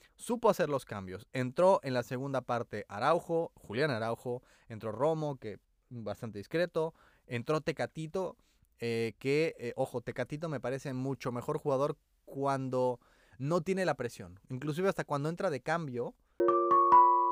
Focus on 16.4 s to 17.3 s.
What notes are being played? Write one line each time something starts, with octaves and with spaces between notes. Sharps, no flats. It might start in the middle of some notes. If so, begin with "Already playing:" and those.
Already playing: F4 A#4 C#5
D6
C#6
B5